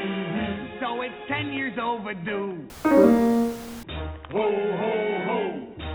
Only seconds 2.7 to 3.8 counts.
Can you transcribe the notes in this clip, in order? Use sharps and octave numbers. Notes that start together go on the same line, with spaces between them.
D#4
C#4
G3
A#3